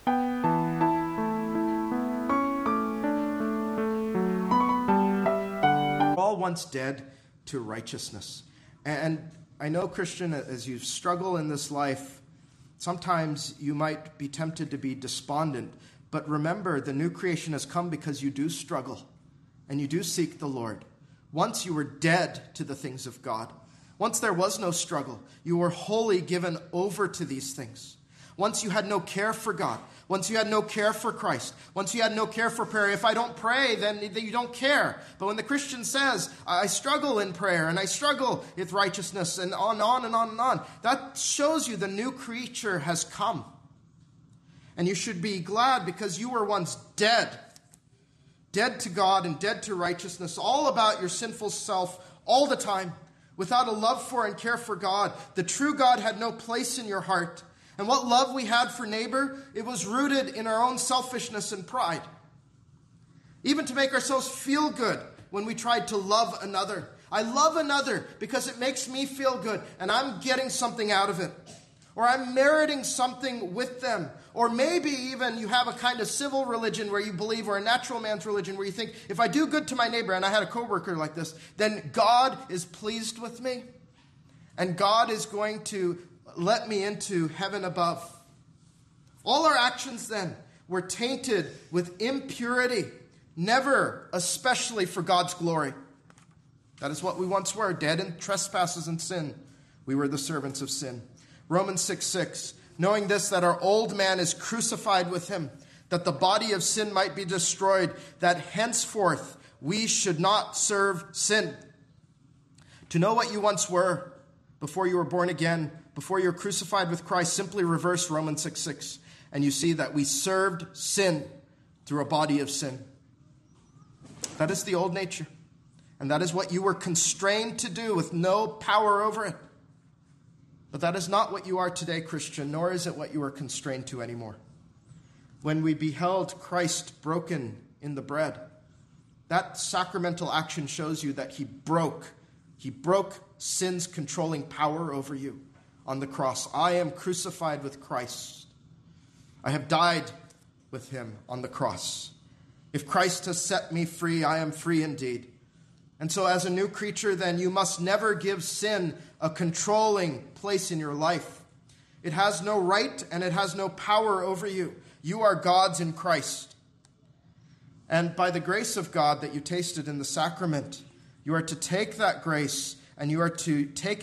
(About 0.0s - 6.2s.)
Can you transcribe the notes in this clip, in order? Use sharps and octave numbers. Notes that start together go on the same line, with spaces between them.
B3 G5
E3 A5
E4 A5
A3
E4
B3
C#4 C#6
A3 D6
D4
A3
A3
F#3
B3 B5
C#6
B5
G3 A5
G3 E5
D3 F#5
D4 G5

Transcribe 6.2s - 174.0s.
all once dead to righteousness. And I know, Christian, as you struggle in this life, sometimes you might be tempted to be despondent. But remember, the new creation has come because you do struggle and you do seek the Lord. Once you were dead to the things of God. Once there was no struggle. You were wholly given over to these things. Once you had no care for God. Once you had no care for Christ. Once you had no care for prayer. If I don't pray, then you don't care. But when the Christian says, I struggle in prayer and I struggle with righteousness and on, on and on and on, that shows you the new creature has come. And you should be glad because you were once dead. Dead to God and dead to righteousness, all about your sinful self all the time, without a love for and care for God. The true God had no place in your heart. And what love we had for neighbor, it was rooted in our own selfishness and pride. Even to make ourselves feel good when we tried to love another. I love another because it makes me feel good and I'm getting something out of it. Or I'm meriting something with them. Or maybe even you have a kind of civil religion where you believe, or a natural man's religion where you think, if I do good to my neighbor, and I had a coworker like this, then God is pleased with me. And God is going to let me into heaven above. All our actions then were tainted with impurity, never especially for God's glory. That is what we once were, dead in trespasses and sin. We were the servants of sin. Romans 6 6. Knowing this, that our old man is crucified with him, that the body of sin might be destroyed, that henceforth we should not serve sin. To know what you once were before you were born again before you were crucified with Christ, simply reverse Romans 6 6, and you see that we served sin through a body of sin. That is the old nature. And that is what you were constrained to do with no power over it. But that is not what you are today, Christian, nor is it what you are constrained to anymore. When we beheld Christ broken in the bread, that sacramental action shows you that he broke. He broke sin's controlling power over you on the cross. I am crucified with Christ. I have died with him on the cross. If Christ has set me free, I am free indeed. And so, as a new creature, then, you must never give sin a controlling place in your life. It has no right and it has no power over you. You are God's in Christ. And by the grace of God that you tasted in the sacrament, you are to take that grace and you are to take